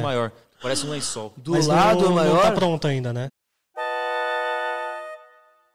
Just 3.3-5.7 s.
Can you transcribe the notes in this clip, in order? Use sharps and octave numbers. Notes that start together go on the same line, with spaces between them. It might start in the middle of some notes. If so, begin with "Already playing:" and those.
F4 B4 D#5 F#5 A5